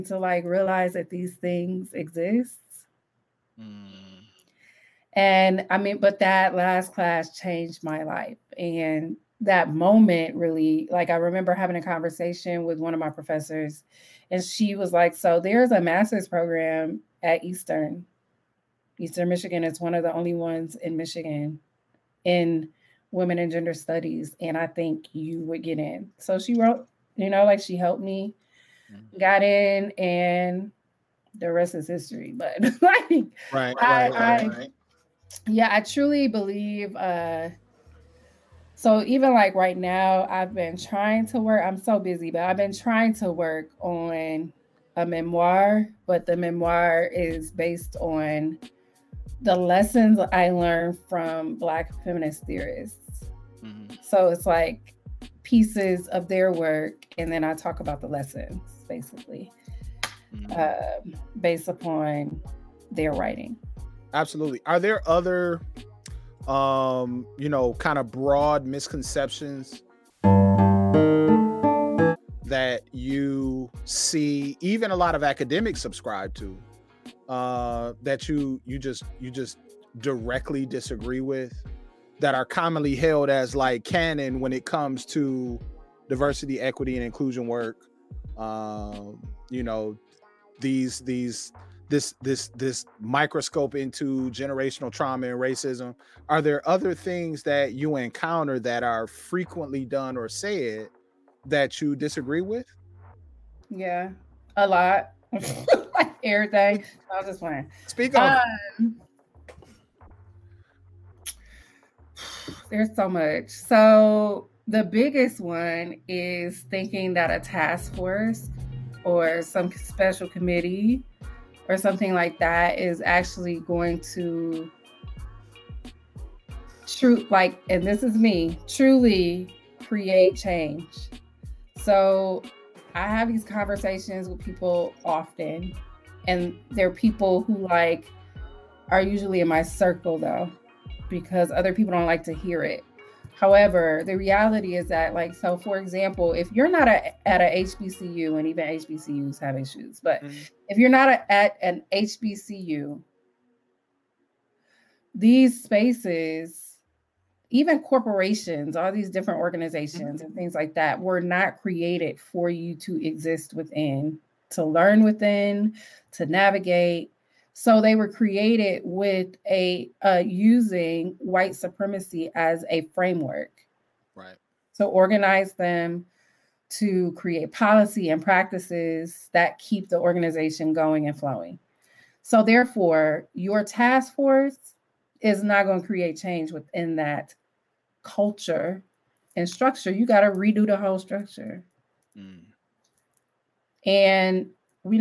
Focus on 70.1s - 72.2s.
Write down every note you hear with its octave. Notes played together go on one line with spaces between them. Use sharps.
G2
G2
D#3
A3
D4
E3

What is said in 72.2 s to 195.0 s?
that you see even a lot of academics subscribe to uh that you you just you just directly disagree with that are commonly held as like canon when it comes to diversity equity and inclusion work. Um you know these these this this this microscope into generational trauma and racism. Are there other things that you encounter that are frequently done or said that you disagree with? Yeah a lot. Like everything. I was just playing. Speak on um, there's so much. So the biggest one is thinking that a task force or some special committee or something like that is actually going to true like and this is me truly create change. So i have these conversations with people often and they're people who like are usually in my circle though because other people don't like to hear it However, the reality is that, like, so for example, if you're not a, at a HBCU, and even HBCUs have issues, but mm-hmm. if you're not a, at an HBCU, these spaces, even corporations, all these different organizations mm-hmm. and things like that, were not created for you to exist within, to learn within, to navigate, so they were created with a uh, using white supremacy as a framework. Right. So organize them to create policy and practices that keep the organization going and flowing. So therefore, your task force is not going to create change within that culture and structure. You got to redo the whole structure. Mm. And we're